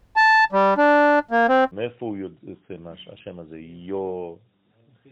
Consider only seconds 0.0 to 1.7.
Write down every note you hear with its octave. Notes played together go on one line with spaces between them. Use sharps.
A5
G3
D4
A#3
C4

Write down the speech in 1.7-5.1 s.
מאיפה הוא יוצא מה- השם הזה? יו...